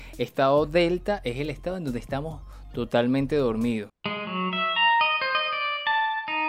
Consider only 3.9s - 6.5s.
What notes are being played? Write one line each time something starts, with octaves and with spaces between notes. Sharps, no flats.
G#3
F#3
E5
A#5
D#5
C5
D#5
D5
A5
D#4